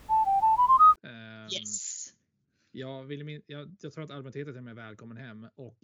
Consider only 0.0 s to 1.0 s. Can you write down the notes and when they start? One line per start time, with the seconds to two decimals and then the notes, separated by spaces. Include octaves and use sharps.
0.10 A5
0.26 G5
0.42 A5
0.57 B5
0.68 C6
0.79 D#6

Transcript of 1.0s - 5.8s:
Ehm, Yes! Jag, vill min, jag, jag tror att albumet heter till och med Välkommen hem och